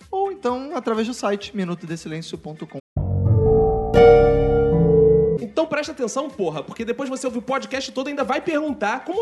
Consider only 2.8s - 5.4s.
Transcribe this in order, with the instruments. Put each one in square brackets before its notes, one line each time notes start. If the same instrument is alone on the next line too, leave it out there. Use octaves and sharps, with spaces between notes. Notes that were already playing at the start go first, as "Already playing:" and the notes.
[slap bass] F#1
[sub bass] A2 [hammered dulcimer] D4 G#4 A4
[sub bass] D1 [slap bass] A1 B2
[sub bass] E1 [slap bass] C#2 G#2 [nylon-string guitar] A#4 D5 F#5
[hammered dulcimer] D3 B4 C#6 [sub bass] E3